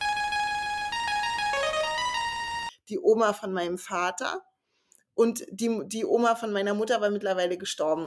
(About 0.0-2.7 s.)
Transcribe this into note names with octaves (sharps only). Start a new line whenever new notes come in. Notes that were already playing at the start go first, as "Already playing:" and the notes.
G#5
G#5
G#5
A#5
G#5
A#5
G#5
C#5
D#5
D#5
A#5
B5
A#5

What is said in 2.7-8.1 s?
die Oma von meinem Vater. Und die, die Oma von meiner Mutter war mittlerweile gestorben.